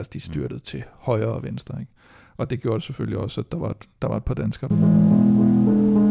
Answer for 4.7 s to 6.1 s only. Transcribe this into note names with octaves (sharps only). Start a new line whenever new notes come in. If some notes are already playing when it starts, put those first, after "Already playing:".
Already playing: A2 E3 G#3
A2 E3 G#3
B2 G#3 B3 E4
B2 G#3 B3 E4
G#3 D4 A4
G#3